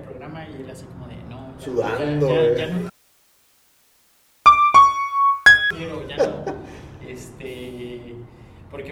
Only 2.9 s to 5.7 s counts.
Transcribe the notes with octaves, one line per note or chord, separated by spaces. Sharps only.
D6
C#6
G#6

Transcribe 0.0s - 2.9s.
programa y él así como de, no, ya, ya, no